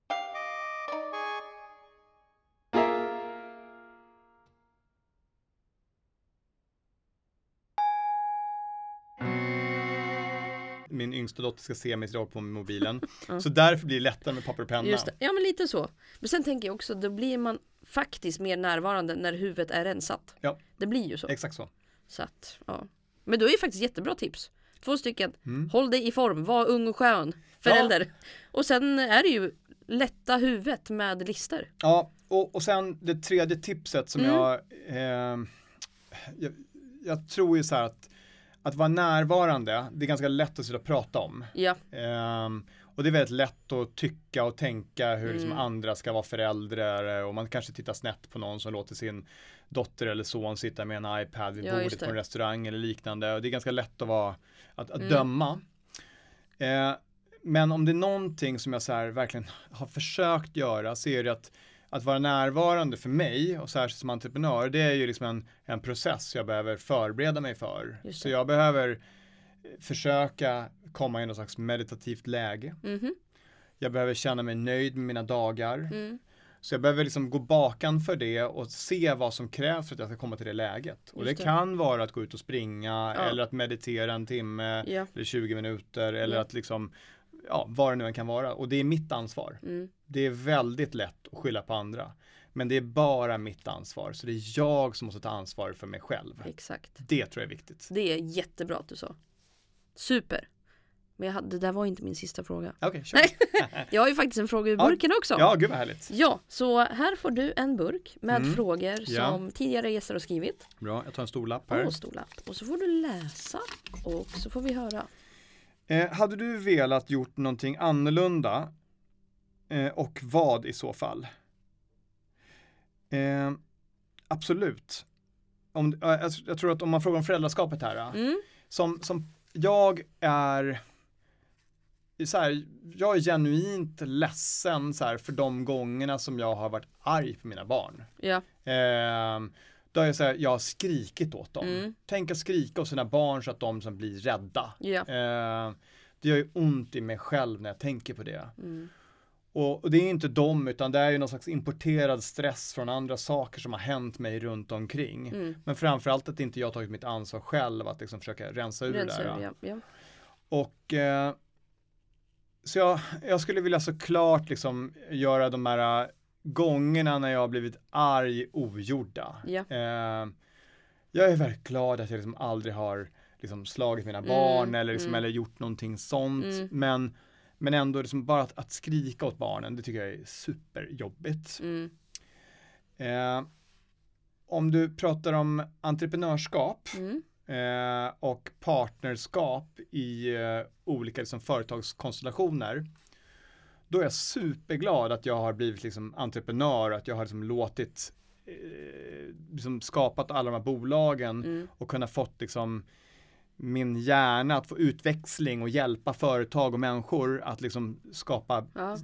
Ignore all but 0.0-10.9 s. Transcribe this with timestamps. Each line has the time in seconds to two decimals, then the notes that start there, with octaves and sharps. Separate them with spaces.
0.10 G4 F5
0.34 D#5 D6
0.88 D#4 D5
1.13 G#4 G#5 C#6
2.73 A#3 F4 G#4 A#4 E5
7.78 G#5
9.21 B2 F#3 C4 F#4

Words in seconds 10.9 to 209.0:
min yngsta dotter ska se mig sitta på mobilen. Så därför blir det lättare med papper och penna. Just det. Ja men lite så. Men sen tänker jag också, då blir man faktiskt mer närvarande när huvudet är rensat. Ja, Det blir ju så. exakt så. så att, ja. Men då är ju faktiskt jättebra tips. Två stycken. Mm. Håll dig i form, var ung och skön. Förälder. Och sen är det ju lätta huvudet med lister. Ja, och, och sen det tredje tipset som Mm. jag, eh, jag, jag tror ju så här att, att vara närvarande, det är ganska lätt att sitta och prata om. Ja, Ehm, och det är väldigt lätt att tycka och tänka hur liksom Mm. andra ska vara föräldrar och man kanske tittar snett på någon som låter sin dotter eller son sitta med en iPad vid Ja, bordet på en restaurang eller liknande. Och det är ganska lätt att, vara, att, att Mm. döma. Eh, men om det är någonting som jag så här verkligen har försökt göra så är det att, att vara närvarande för mig och särskilt som entreprenör det är ju liksom en, en process jag behöver förbereda mig för. Så jag behöver eh, försöka komma i något slags meditativt läge. mhm, Jag behöver känna mig nöjd med mina dagar. mm, Så jag behöver liksom gå bakan för det och se vad som krävs för att jag ska komma till det läget. Och det, det. kan vara att gå ut och springa Ja. eller att meditera en timme ja, eller 20 minuter eller Ja. att liksom, ja, vad det nu än kan vara. Och det är mitt ansvar. mm, Det är väldigt lätt att skylla på andra. Men det är bara mitt ansvar. Så det är jag som måste ta ansvar för mig själv. exakt. Det tror jag är viktigt. Det är jättebra att du sa. Super. Men jag hade, det där var inte min sista fråga. Okej, kör. Nej. Jag har ju faktiskt en fråga ur Ja. burken också. Ja, gud vad härligt. Ja, så här får du en burk med Mm. frågor Ja. som tidigare gäster har skrivit. Bra, jag tar en stor lapp här. Och stor lapp. Och så får du läsa och så får vi höra. Eh, hade du velat gjort någonting annorlunda eh, och vad i så fall? Eh, absolut. Om, eh, jag, jag tror att om man frågar om föräldraskapet här, Mm. som, som jag är så här, jag är genuint ledsen så här, för de gångerna som jag har varit arg på mina barn. Ja, Eh, då är jag så här, jag har skrikit åt dem. Mm. Tänk att skrika åt sina barn så att de som blir rädda. ja. Eh, det gör ju ont i mig själv när jag tänker på det. Mm. Och, och det är inte dem, utan det är ju någon slags importerad stress från andra saker som har hänt mig runt omkring. Mm. Men framförallt att inte jag har tagit mitt ansvar själv att liksom försöka rensa ur Rensa det där. ur, ja, ja. Och eh, så jag, jag skulle vilja såklart liksom göra de här gångerna när jag har blivit arg ogjorda. Ja. Eh, jag är väldigt glad att jag liksom aldrig har liksom slagit mina barn eller, liksom, mm. eller gjort någonting sånt. Mm. Men, men ändå liksom bara att, att skrika åt barnen, det tycker jag är superjobbigt. Mm. Eh, om du pratar om entreprenörskap Mm. eh, och partnerskap i eh, olika liksom, företagskonstellationer. Då är jag superglad att jag har blivit liksom, entreprenör att jag har liksom, låtit eh, liksom, skapat alla de här bolagen Mm. och kunnat fått liksom, min hjärna att få utväxling och hjälpa företag och människor att liksom skapa Ja.